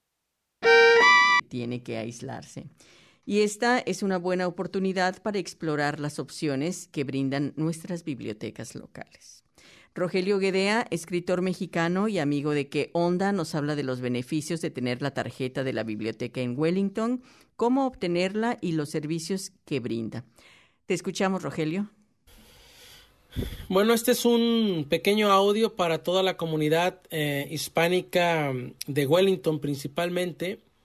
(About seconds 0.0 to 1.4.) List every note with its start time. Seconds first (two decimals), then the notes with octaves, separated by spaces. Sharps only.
0.63 A#4 G5
0.99 B5 D6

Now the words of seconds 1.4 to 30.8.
tiene que aislarse. Y esta es una buena oportunidad para explorar las opciones que brindan nuestras bibliotecas locales. Rogelio Guedea, escritor mexicano y amigo de Que Onda, nos habla de los beneficios de tener la tarjeta de la biblioteca en Wellington, cómo obtenerla y los servicios que brinda. Te escuchamos, Rogelio. Bueno, este es un pequeño audio para toda la comunidad eh, hispánica de Wellington principalmente